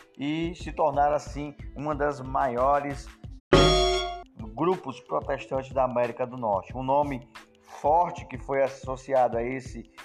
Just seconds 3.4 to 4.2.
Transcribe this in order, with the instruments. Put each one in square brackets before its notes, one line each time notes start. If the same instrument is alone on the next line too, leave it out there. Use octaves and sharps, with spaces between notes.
[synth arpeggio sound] G1 D#3 C#4 [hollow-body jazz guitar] F#4 D#5 [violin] F5 C#6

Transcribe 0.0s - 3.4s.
e se tornaram assim uma das maiores